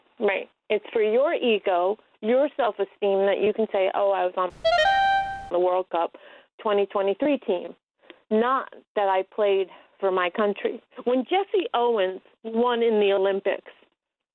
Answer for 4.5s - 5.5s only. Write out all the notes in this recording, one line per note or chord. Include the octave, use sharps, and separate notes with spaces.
E5
F5
D#5
G5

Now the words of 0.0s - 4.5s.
right. It's for your ego, your self esteem that you can say, oh, I was on